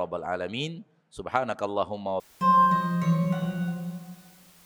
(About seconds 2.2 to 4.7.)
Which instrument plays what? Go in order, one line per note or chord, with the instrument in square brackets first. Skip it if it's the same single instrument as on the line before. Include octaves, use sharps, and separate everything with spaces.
[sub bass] F#3 [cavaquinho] C5
[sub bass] F3 [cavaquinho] D#5
[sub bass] E3 [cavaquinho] C#5
[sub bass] F#3
[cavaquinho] F#5
[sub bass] F3